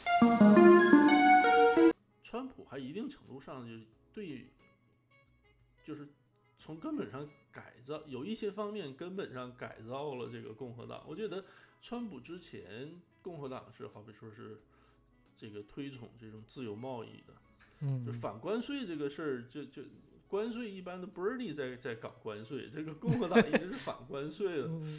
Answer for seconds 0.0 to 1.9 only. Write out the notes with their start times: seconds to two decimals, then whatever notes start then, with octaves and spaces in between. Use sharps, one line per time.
0.06 F5
0.22 A#3
0.40 G#3
0.56 F4
0.79 G#6
0.93 D4
1.08 F#5
1.44 A#4
1.77 E4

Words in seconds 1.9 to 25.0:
川普还一定程度上就对，就是从根本上改造，有一些方面根本上改造了这个共和党。我觉得川普之前共和党是好比说是这个推崇这种自由贸易的，嗯，就反关税这个事儿，就就 关税一般的 Bernie 在在搞关税，这个共和党一直是反关税的。